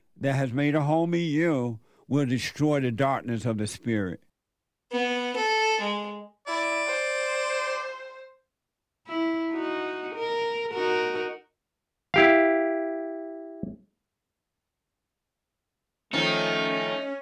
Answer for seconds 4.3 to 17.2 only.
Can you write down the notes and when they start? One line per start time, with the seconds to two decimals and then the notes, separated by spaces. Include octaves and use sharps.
4.92 B3
5.36 A4
5.80 G#3
6.48 E4 D5
6.87 C5
9.08 E4
9.52 D#4 F#4
10.16 A#4
10.73 D#4 F#4 A#4
12.14 E4 G4 F5
16.13 D#3 F3 A3 C#4 D#4